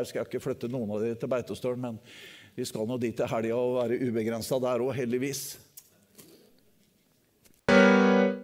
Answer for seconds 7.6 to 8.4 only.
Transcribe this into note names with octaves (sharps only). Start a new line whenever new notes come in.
G3 B3 A#4 B4 C#5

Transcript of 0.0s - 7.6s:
Skal jeg ikke flytte noen av dere til Beitostølen, men vi skal nå dit til helga og være ubegrensa der òg, heldigvis.